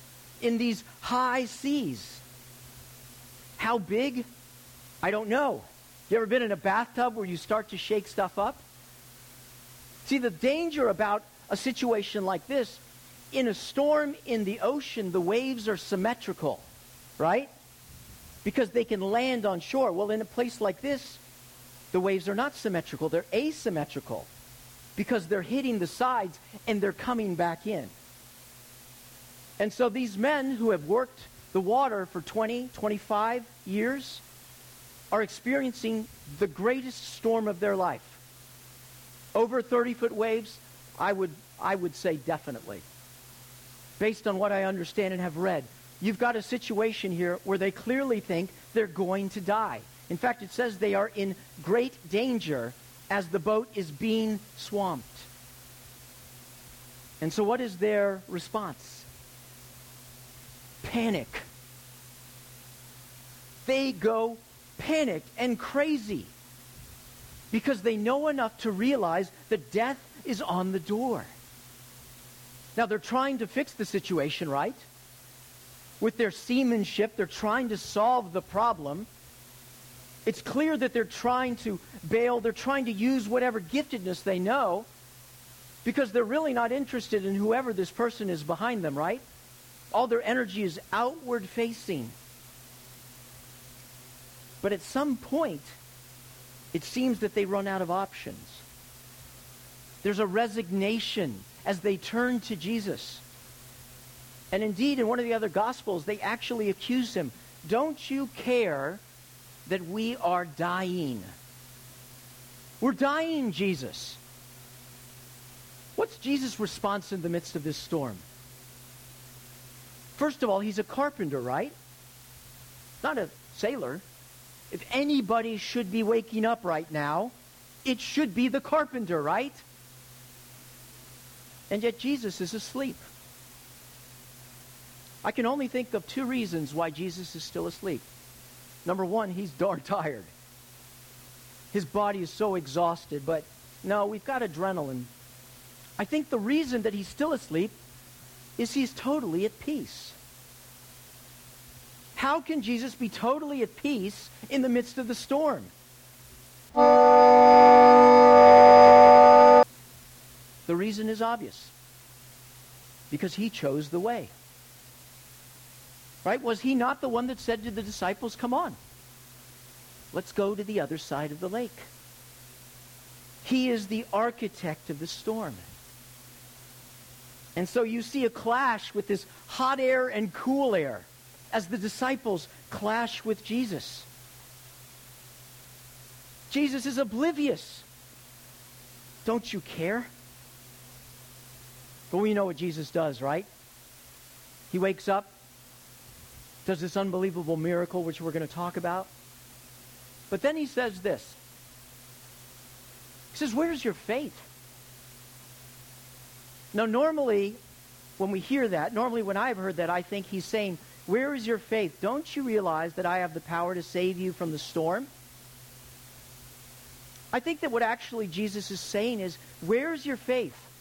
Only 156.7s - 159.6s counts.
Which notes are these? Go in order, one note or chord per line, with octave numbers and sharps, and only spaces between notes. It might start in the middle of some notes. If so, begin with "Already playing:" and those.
B3 D4